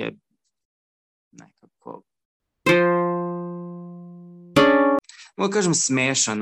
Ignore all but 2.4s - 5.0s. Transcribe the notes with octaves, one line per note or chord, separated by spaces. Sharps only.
F3 C5
C#4 D4 G#4 D5